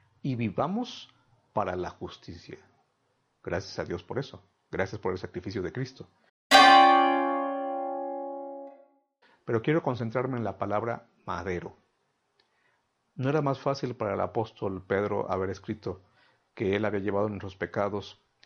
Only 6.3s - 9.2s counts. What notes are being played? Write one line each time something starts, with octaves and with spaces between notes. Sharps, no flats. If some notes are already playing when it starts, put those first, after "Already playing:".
C#4 F4 D5 G5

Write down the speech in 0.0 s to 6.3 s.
y vivamos para la justicia. Gracias a Dios por eso. Gracias por el sacrificio de Cristo.